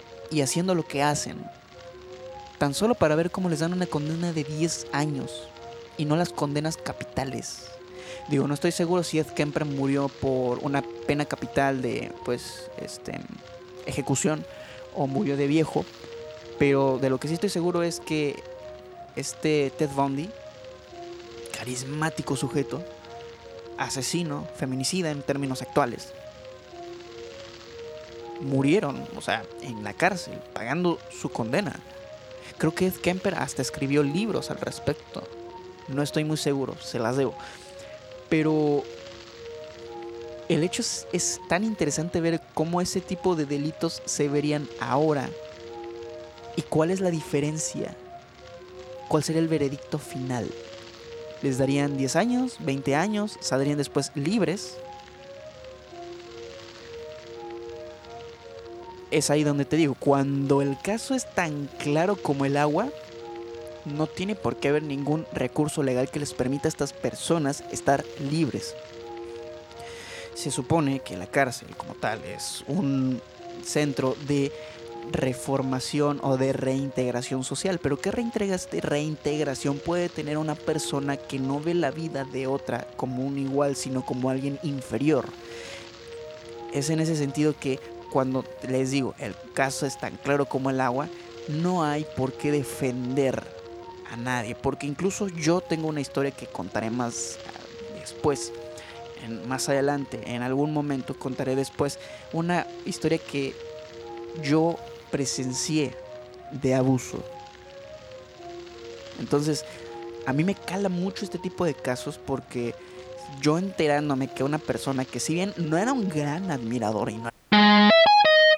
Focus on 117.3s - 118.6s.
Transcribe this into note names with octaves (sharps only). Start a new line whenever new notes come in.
G#3
E5
G#5
D#5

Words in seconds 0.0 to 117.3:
y haciendo lo que hacen, tan solo para ver cómo les dan una condena de 10 años y no las condenas capitales. Digo, no estoy seguro si Ed Kemper murió por una pena capital de, pues, este, ejecución o murió de viejo, pero de lo que sí estoy seguro es que este Ted Bundy, carismático sujeto, asesino, feminicida en términos actuales, murieron, o sea, en la cárcel, pagando su condena. Creo que Ed Kemper hasta escribió libros al respecto. No estoy muy seguro, se las debo. Pero el hecho es, es, tan interesante ver cómo ese tipo de delitos se verían ahora. ¿Y cuál es la diferencia? ¿Cuál sería el veredicto final? ¿Les darían 10 años, 20 años? ¿Saldrían después libres? Es ahí donde te digo, cuando el caso es tan claro como el agua, no tiene por qué haber ningún recurso legal que les permita a estas personas estar libres. Se supone que la cárcel como tal es un centro de reformación o de reintegración social. Pero ¿qué reintegración puede tener una persona que no ve la vida de otra como un igual, sino como alguien inferior? Es en ese sentido que cuando les digo, el caso es tan claro como el agua, no hay por qué defender a nadie, porque incluso yo tengo una historia que contaré más ah, después, más adelante, en algún momento contaré después, una historia que yo presencié de abuso. Entonces, a mí me cala mucho este tipo de casos porque yo enterándome que una persona que si bien no era un gran admirador y no